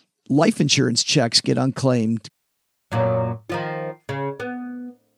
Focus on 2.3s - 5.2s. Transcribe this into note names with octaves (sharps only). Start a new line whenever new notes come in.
F#2 A#2 F#3
D#3 F3 F4
C#3
B3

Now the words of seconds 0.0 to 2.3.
Life insurance checks get unclaimed,